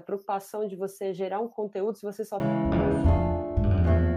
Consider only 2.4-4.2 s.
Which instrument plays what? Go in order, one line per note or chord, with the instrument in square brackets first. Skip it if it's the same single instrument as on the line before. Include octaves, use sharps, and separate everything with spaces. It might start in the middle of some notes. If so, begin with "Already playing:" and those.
Already playing: [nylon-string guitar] C#3 E3 G#3 C#4 E4
[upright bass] E2
F2
E2
[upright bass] F2 [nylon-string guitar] A3 D4 F4 G#4
[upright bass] G#2
G2
F#2
F2
[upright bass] E2 [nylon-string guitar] F3 A3 C4 E4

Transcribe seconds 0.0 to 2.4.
a preocupação de você gerar um conteúdo, se você só